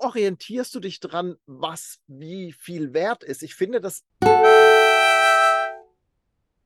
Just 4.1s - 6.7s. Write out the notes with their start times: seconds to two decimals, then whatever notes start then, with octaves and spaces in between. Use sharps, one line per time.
4.22 F#4 A4
4.43 E5 G5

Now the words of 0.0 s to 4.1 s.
orientierst du dich dran, was wie viel wert ist? Ich finde das